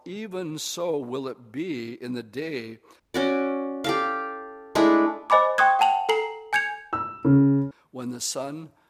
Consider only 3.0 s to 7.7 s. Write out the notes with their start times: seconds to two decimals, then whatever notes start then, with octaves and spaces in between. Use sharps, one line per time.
3.14 C#4 F#4 D5
3.84 G4 A4 F5
4.75 G#3 A3 D4 E4
5.30 C5 D#5 G#5 B5 D6
5.58 G5 C6 C#6 D#6 F#6 G#6
5.79 F#5 G5 A5 F7 F#7
6.09 A4 G#5 A#5 C7 F#7
6.53 G#5 G6 G#6 C#7 F7
6.93 E6
7.25 C#3